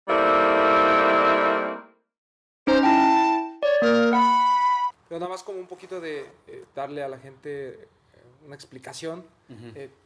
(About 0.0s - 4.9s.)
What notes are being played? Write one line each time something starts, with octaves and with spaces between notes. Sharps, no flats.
G3 A3 A#3 C4 D#4 E4
C#4 D#4 C5 A#5
E4 G5 A5
C#5 D5
A#3 A#4
F#5 B5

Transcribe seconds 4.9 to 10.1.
Pero nada más como un poquito de eh, darle a la gente eh, una explicación, eh,